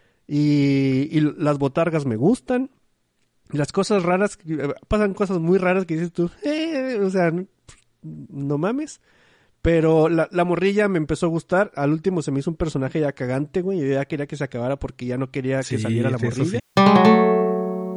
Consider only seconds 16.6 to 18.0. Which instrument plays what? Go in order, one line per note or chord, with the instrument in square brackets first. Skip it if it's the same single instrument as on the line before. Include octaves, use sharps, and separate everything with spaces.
[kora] G3
G#3
F#3
A3